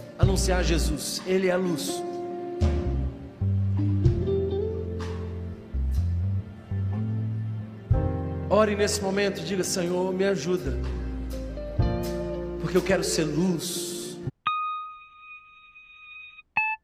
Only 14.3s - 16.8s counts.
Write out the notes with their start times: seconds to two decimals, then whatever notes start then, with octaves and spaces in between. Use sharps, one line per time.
14.47 D#6
16.57 A5